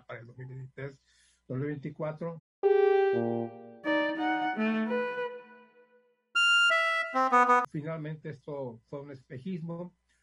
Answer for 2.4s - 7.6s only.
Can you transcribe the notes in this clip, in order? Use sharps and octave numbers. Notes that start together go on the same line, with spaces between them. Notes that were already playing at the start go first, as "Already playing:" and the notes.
G4 G#4
A#2
D#4 D5
D#4 F#5
A3
B4
F6
E5
C4
B3
B3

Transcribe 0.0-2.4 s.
para el 2023-2024,